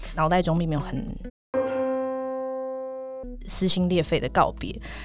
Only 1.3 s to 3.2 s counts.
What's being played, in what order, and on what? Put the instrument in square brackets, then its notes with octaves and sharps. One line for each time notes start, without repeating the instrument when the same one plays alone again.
[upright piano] C4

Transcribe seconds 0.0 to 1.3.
脑袋中并没有很